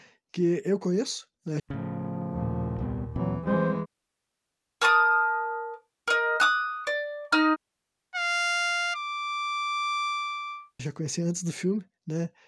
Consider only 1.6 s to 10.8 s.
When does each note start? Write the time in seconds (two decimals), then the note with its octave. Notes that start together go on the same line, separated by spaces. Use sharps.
1.70 A2 C#3 F3
2.31 D#2 A#2
2.79 C2 G3 B3
3.16 D2 A#2 E3 F#3 C4
3.46 E3 F3 G3 G#3 C4 C5
4.81 A#4 A5 D6 D#6
6.08 A#4 D#5
6.40 D6 D#6 F#6
6.87 D5
7.32 D#4 D#5 F6
8.16 F5
8.96 D6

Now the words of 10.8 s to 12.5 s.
Já conheci antes do filme, né?